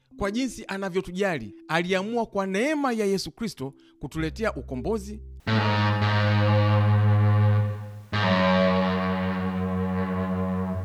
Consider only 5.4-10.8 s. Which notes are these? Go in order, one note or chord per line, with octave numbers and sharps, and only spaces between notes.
A2
G#2
G#2
G#2
F#2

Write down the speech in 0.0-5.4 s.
kwa jinsi anavyotujali, aliamua kwa neema ya Yesu Kristo kutuletea ukombozi,